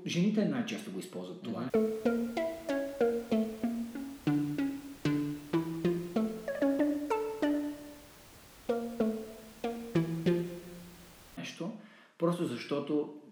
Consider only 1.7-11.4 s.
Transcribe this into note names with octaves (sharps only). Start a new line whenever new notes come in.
A3 A4
A#3 A#4
E4 E5
C#4 C#5
A#3 A#4
A3 A4
A#3
C#4
D3 D4
C#4
D3 D4
E3 E4
F3 F4
A3 A4
C#5
D5
C#4 C#5
D4 D5
A4 A5
D4 D5
A#3 A#4
A3 A4
A#3 A#4
E3 E4
F3 F4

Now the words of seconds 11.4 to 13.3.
нещо, просто защото